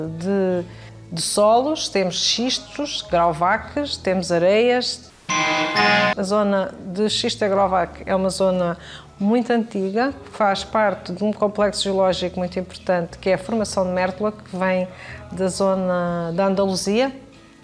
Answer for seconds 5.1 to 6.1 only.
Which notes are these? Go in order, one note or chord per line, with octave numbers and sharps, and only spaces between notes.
D#3 E3 C6 C7
B1 G#3 F#5 A6 A#6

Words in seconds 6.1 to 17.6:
A zona de xisto e grauvaque é uma zona muito antiga, faz parte de um complexo geológico muito importante, que é a formação de Mértola, que vem da zona da Andaluzia